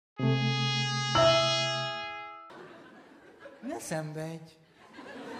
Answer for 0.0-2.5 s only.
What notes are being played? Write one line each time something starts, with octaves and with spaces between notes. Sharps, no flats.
C3 A3 G#4
E4 E5 E6 F#7